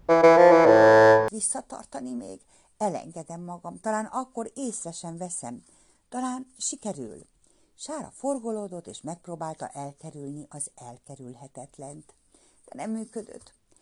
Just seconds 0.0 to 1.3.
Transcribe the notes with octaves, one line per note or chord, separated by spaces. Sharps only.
E3
E3
F3
E3
A2